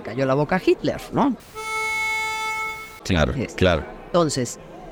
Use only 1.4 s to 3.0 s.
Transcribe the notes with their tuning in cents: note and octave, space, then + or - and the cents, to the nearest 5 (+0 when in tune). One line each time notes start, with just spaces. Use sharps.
A4 -5